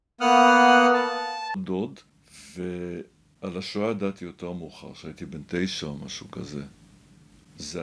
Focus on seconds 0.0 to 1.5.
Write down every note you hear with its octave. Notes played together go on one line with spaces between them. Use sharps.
A#3 B3 F#5 D#6 F6 F#6
A5